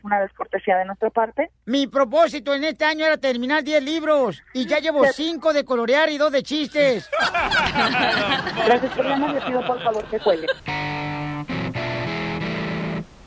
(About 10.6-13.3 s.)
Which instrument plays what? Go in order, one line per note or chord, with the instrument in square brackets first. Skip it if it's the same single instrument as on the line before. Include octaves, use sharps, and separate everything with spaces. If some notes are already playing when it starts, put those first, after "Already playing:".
[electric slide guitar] D3 F#5 A#5
A#2 E3 F#3 G#3 C4
B2 B3 D4 F4 E5
E3 G#3 E4 G#4
E3 G3 A3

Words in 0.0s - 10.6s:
una descortesía de nuestra parte. Mi propósito en este año era terminar 10 libros y ya llevo 5 de colorear y 2 de chistes. Gracias por llamar. Le pido por favor que cuelgue.